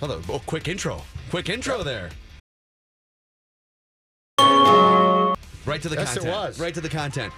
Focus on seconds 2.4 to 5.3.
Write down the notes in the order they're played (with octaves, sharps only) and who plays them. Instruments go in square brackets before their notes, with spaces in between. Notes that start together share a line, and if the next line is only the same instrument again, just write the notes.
[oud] C#3 B3 C#4 [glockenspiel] C#6 G7
[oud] F#3 G#3 F4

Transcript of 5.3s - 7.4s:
Right to the Yes, it content. was. Right to the content.